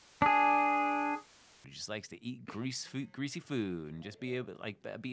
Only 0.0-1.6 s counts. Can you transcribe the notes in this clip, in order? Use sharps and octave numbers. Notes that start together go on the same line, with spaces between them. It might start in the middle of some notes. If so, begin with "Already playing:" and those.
D4 G#4